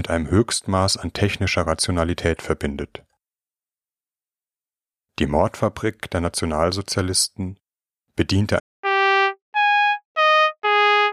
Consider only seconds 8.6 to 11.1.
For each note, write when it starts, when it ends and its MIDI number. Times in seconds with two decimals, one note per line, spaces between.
8.85 9.29 67
9.56 9.94 80
10.17 10.47 75
10.65 11.08 68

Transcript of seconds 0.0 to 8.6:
mit einem Höchstmaß an technischer Rationalität verbindet. Die Mordfabrik der Nationalsozialisten bediente